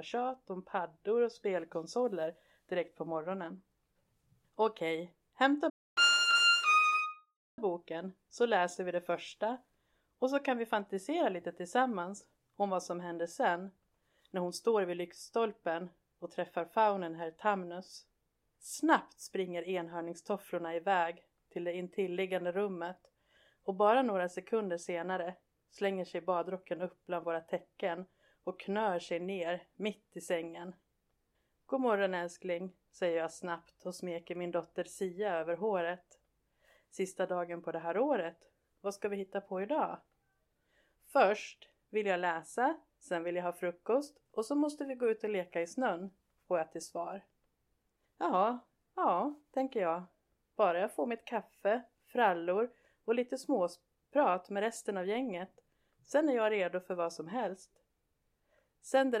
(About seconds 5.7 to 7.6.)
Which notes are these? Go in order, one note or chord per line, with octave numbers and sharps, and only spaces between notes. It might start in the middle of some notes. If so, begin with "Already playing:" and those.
F6
F6
D#6